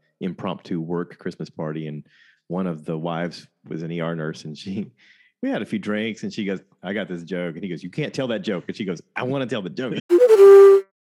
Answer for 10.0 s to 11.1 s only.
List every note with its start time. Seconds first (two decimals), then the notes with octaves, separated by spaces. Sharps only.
10.11 F4
10.19 B4
10.28 A4
10.37 G4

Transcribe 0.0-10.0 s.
impromptu work Christmas party, and one of the wives was an ER nurse, and she. We had a few drinks, and she goes, "I got this joke," and he goes, "You can't tell that joke," and she goes, "I want to tell the joke." And